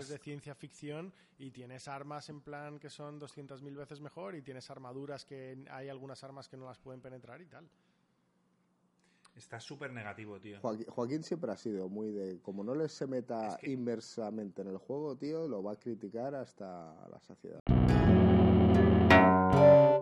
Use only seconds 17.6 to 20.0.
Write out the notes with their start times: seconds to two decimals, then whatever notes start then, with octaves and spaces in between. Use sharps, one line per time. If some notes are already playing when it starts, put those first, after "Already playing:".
17.69 F#1 B1
17.88 E3 G#4
18.04 F2 A2 F#3
18.74 C3
19.10 F#2
19.53 C#3 G3 D4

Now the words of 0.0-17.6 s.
es de ciencia ficción y tienes armas en plan que son 200.000 veces mejor y tienes armaduras que hay algunas armas que no las pueden penetrar y tal. Está súper negativo, tío. Joaquín, Joaquín siempre ha sido muy de, como no le se meta Es que- inmersamente en el juego, tío, lo va a criticar hasta la saciedad.